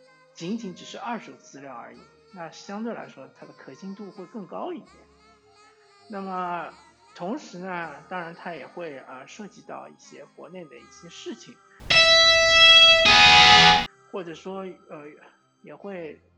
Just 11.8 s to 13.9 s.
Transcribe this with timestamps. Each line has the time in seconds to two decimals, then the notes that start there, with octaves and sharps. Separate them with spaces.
11.92 E5
13.06 B3 G#4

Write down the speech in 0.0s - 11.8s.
仅仅只是二手资料而已。那相对来说，它的可信度会更高一点。那么同时呢，当然它也会啊涉及到一些国内的一些事情，